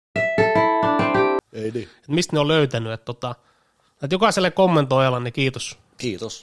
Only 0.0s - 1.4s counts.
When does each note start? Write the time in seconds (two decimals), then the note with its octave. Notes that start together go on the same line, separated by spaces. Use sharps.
0.16 E5
0.38 A4
0.55 E4
0.83 D4
0.99 C4
1.14 G4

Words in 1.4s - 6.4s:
Ei niin. Et mistä ne on löytänyt. Että tota, että jokaiselle kommentoijalle, niin kiitos. Kiitos.